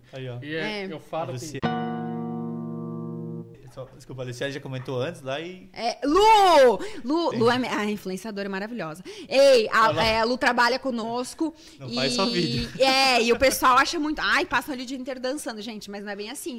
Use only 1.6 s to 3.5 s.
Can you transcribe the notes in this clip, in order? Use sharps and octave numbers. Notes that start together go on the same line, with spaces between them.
A#2 E3 A#3 F#5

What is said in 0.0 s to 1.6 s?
Aí, ó. E é, É. eu A falo Luci...